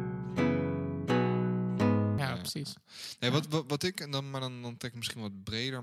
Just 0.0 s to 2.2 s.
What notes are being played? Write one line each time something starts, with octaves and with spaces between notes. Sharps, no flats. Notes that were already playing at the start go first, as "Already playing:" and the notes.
Already playing: C#2 B2 F#3
F#2 C#3 E3 B3 E4
B1 B2 F#3 B3 G#4
G#2 G#3 B3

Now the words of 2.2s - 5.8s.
Ja, precies. Nee, wat, wat, wat, ik, en dan, maar dan, dan trek ik misschien wat breder,